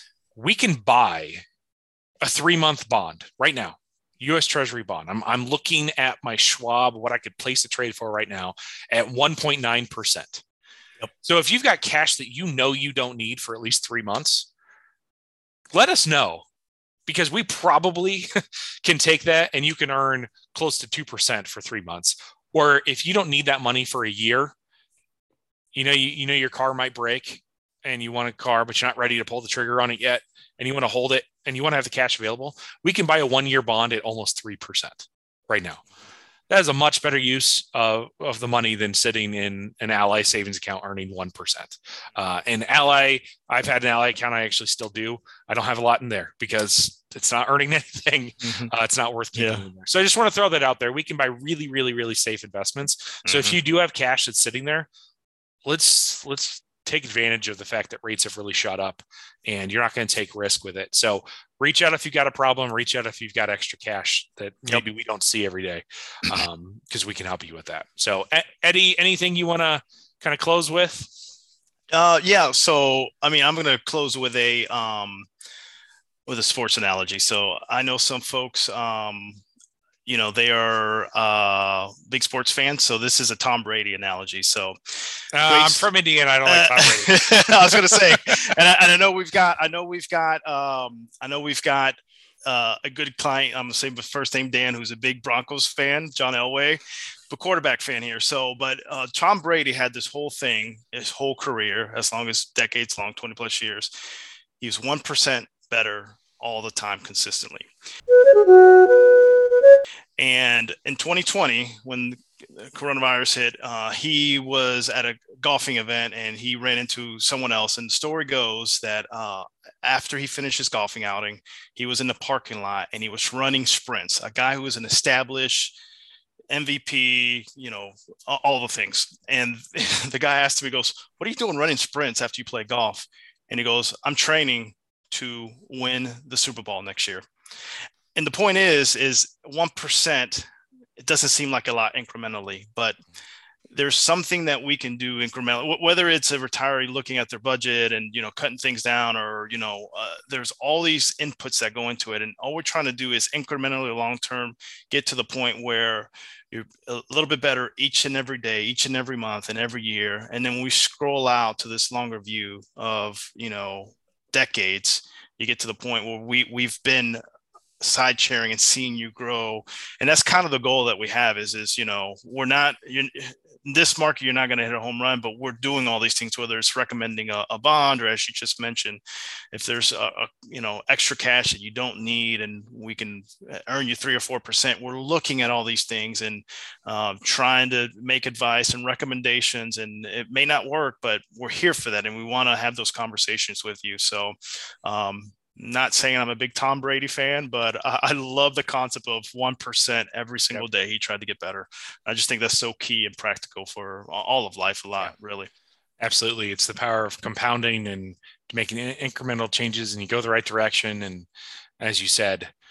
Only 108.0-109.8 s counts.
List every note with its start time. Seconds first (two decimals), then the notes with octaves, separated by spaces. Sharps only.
108.09 B4
108.25 C#5
108.34 G#4
108.46 F#4
108.88 B4
109.50 B4
109.62 C#5